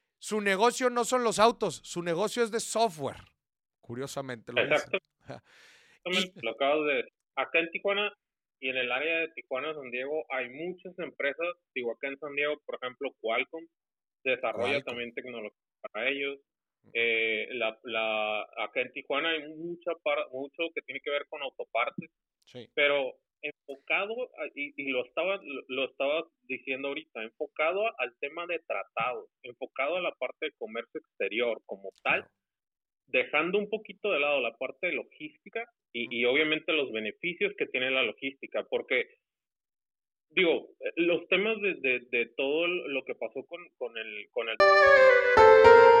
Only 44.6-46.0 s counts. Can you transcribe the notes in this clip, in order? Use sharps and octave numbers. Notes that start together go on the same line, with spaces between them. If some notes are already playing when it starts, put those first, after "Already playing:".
Already playing: G4 D5
C#5
C5
B4
B4
A4 C5
A#4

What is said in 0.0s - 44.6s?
su negocio no son los autos, su negocio es de software. Curiosamente lo Exacto. dice. lo de Acá en Tijuana y en el área de Tijuana, San Diego, hay muchas empresas. Digo, acá en San Diego, por ejemplo, Qualcomm desarrolla también tecnología para ellos. Eh, la, la, acá en Tijuana hay mucha par, mucho que tiene que ver con autopartes, sí. pero enfocado, y, y, lo, estaba, lo estaba diciendo ahorita, enfocado al tema de tratados, enfocado a la parte de comercio exterior como tal, dejando un poquito de lado la parte de logística y, y obviamente los beneficios que tiene la logística, porque digo, los temas de, de, de, todo lo que pasó con, con, el, con el